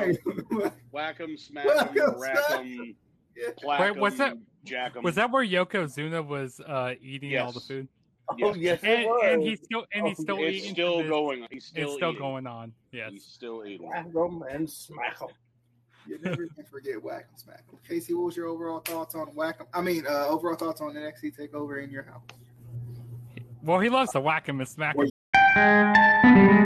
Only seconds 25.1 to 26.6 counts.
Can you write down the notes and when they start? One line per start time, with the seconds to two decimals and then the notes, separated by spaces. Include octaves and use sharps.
25.34 G5
25.56 G#3
25.95 A5
26.24 B3
26.35 G3
26.48 G#3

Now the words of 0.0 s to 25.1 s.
him, smack Whack 'em, 'em, rack 'em, Yeah. plack Wait, was 'em, that- jack 'em. Was that where Yokozuna was uh, eating Yes. all the food? Oh, Yes. yes, it And, was. and he's still and he's Oh, still It's eating. still to going. He's still. It's still eating. going on. Yes. He's still eating. Whack 'em and smack 'em. You never can forget smack him. Casey, what was your overall thoughts on Whack? Him? I mean, uh, overall thoughts on NXT Takeover in your house? Well, he loves to whack him and smack Or him.